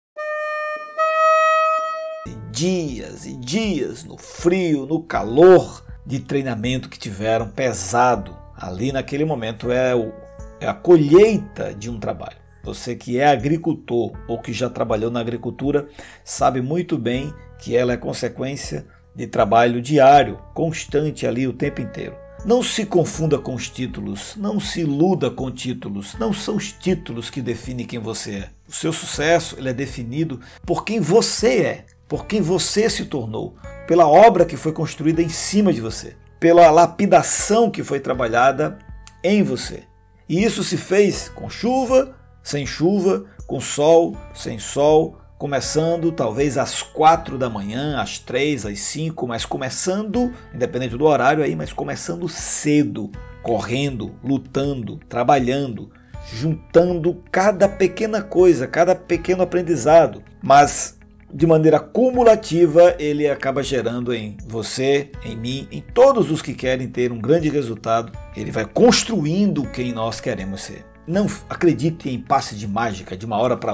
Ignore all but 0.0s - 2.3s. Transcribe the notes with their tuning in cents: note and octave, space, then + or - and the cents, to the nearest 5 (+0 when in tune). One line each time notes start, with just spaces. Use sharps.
D#5 -40
D#5 +40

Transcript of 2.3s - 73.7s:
e dias e dias no frio, no calor de treinamento que tiveram pesado. Ali naquele momento é, o, é a colheita de um trabalho. Você que é agricultor ou que já trabalhou na agricultura sabe muito bem que ela é consequência de trabalho diário, constante ali o tempo inteiro. Não se confunda com os títulos, não se iluda com títulos, não são os títulos que definem quem você é. O seu sucesso ele é definido por quem você é, por quem você se tornou, pela obra que foi construída em cima de você, pela lapidação que foi trabalhada em você. E isso se fez com chuva, sem chuva, com sol, sem sol, começando talvez às quatro da manhã, às três, às cinco, mas começando, independente do horário aí, mas começando cedo, correndo, lutando, trabalhando, juntando cada pequena coisa, cada pequeno aprendizado, mas de maneira cumulativa ele acaba gerando em você, em mim, em todos os que querem ter um grande resultado, ele vai construindo quem nós queremos ser. Não acredite em passe de mágica, de uma hora para